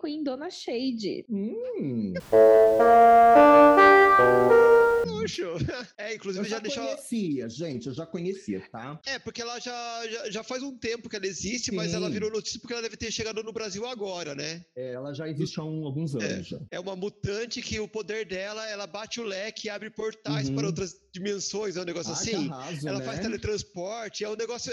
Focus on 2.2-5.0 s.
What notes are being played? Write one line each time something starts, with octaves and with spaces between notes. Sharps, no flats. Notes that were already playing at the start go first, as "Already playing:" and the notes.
A2
A#3
D4
G4
B2
A#4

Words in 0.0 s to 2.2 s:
queen, Dona Shade. Hum. Que